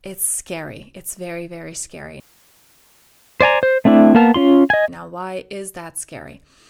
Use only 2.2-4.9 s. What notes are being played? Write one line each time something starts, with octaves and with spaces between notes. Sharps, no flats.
C5 D5 G#5 A#5
C5
A3 C4 D4 E4
A#3 B3 A#4 A5 F6
C#4 F4 C6
D#5 G#5